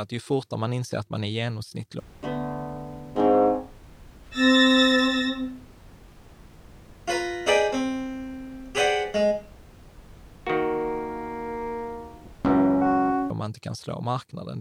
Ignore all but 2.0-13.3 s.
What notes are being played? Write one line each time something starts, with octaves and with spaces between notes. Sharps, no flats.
D3 A3 B3
G#2 C4 D4 C#5
C4 E6 A6 A#6
F4 B4 A#5
D#4 G#4 B4 D5 G5 G#5
C4
G4 G#4 B4 C5 D5 F#5
G#3
D#3 A#3 F#4
C#2 F#2 E3 C#4
F#4